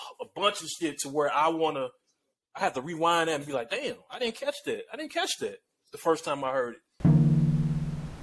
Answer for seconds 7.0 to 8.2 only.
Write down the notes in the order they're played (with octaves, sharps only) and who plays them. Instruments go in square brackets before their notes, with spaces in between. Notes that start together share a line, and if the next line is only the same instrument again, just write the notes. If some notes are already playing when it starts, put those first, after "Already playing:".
[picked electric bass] D3 E3 G#3 A#3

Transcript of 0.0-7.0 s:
a bunch of shit to where i want to i have to rewind that and be like damn i didn't catch that. I didn't catch that the first time i heard it